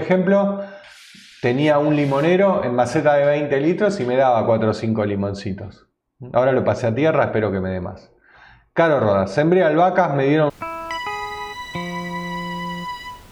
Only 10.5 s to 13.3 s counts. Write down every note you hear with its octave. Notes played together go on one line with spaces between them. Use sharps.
E4
B5
G#4
F3